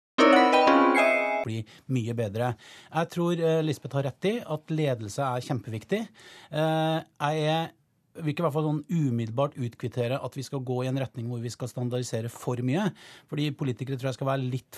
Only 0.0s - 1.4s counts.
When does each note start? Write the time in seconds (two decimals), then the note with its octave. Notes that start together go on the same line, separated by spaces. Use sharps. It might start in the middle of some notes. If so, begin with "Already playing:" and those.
0.18 C4 D#4 E4 A#4 C#5 D5
0.33 F#5 B5
0.52 B4 D#5 G5 B5
0.67 C4 C#4 F4 G#4
0.95 D#5 E5 G#5 C7 C#7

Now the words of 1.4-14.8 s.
bli mye bedre. Jeg tror eh, Lisbeth har rett i at ledelse er kjempeviktig. Eh, jeg er vil ikke i hvert fall sånn umiddelbart utkvittere at vi skal gå i en retning hvor vi skal standardisere for mye. Fordi politikere tror jeg skal være litt